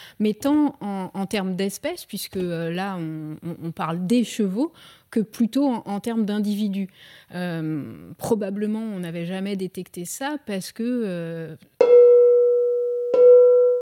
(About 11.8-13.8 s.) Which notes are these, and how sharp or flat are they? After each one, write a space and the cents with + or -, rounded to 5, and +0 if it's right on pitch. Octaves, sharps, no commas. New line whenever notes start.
B4 -30
B4 -5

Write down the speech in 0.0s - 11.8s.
mais tant en, termes d'espèces, puisque là on, parle des chevaux, que plutôt en, termes d'individus. probablement, on n'avait jamais détecté ça parce que